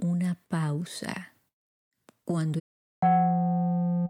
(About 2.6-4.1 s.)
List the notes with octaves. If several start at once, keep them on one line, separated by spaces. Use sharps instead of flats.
F3 F#5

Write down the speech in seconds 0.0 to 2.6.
una pausa cuando